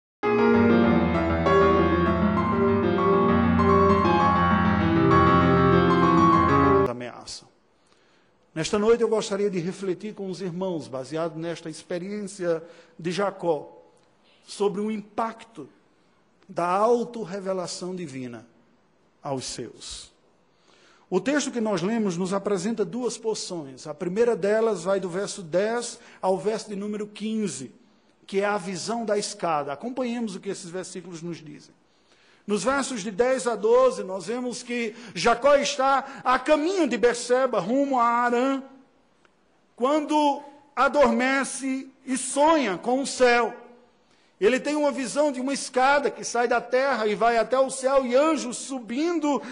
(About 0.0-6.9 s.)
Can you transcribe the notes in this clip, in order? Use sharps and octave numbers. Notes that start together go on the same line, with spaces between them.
A#2 G#4
A#2 A#4
G2 A#4
F3
E2
E3
E2 E5
E2
G3 C#5
E2
F3
F3
G#2 E5
G#2
A#2 C6
G3
G2
F3
G3 C#6
A#2
F2
F2
G3 C6
C#6
G3
C#6
G#2 C6
F3 G#5
F2 C#6
F2
G#2
G#2
E3
C3
F2 C#6
F2
C3 C#6
C3
F3
F3 C6
E3 C#6
G#2 C#6
F2 C6
C#3 C#6
G3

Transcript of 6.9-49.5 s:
ameaçam. Nesta noite eu gostaria de refletir com os irmãos, baseado nesta experiência de Jacó, sobre o impacto da autorrevelação divina aos seus. O texto que nós lemos nos apresenta duas porções. A primeira delas vai do verso 10 ao verso de número 15, que é a visão da escada. Acompanhemos o que esses versículos nos dizem. Nos versos de 10 a 12, nós vemos que Jacó está a caminho de Beceba, rumo a Arã, quando adormece e sonha com o céu. Ele tem uma visão de uma escada que sai da terra e vai até o céu, e anjos subindo